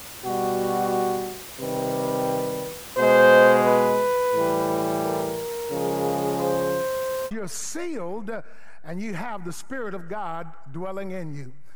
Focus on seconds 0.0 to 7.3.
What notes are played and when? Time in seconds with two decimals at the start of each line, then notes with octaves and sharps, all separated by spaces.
0.23 B2 G3 F#4
1.60 C3 D#3 G3 B4
2.97 B2 G#3 C5
3.66 B4
4.34 A2 E3 G3
5.03 A#4
5.70 C#3 F3 G#3
6.39 C5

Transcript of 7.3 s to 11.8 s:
you're sealed and you have the Spirit of God dwelling in you.